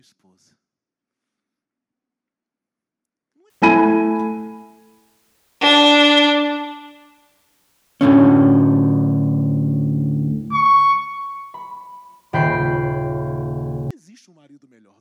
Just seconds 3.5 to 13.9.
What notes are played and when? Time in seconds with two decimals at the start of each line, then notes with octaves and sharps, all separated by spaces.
3.62 A3 E4 G#5 B5 D#7
5.61 D4
8.01 D2 A2 D3 C#4
10.52 C#6
11.54 B5
12.33 D#1 C#3 G5 B5 B6 C7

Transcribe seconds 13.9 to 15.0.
existe um marido melhor